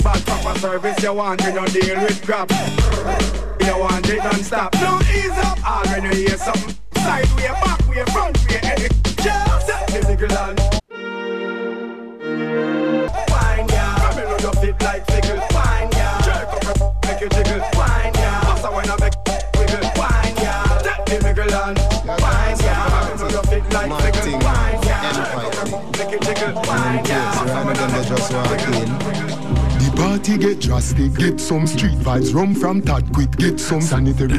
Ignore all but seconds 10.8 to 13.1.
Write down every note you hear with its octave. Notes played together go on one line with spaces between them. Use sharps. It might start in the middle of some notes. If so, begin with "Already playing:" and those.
G3 A#3 F4 A#4
D#3 A#3 F4 A#4
C5